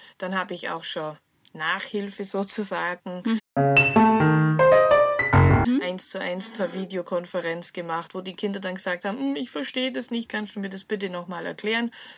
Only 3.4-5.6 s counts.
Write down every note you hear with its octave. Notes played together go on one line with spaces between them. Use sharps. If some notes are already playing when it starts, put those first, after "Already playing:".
C#3
E7
A3
D#3
C5
D#5
D5
B6
F#1
D1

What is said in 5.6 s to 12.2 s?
eins zu eins per Videokonferenz gemacht, wo die Kinder dann gesagt haben, "Hm, ich verstehe das nicht, kannst du mir das bitte nochmal erklären?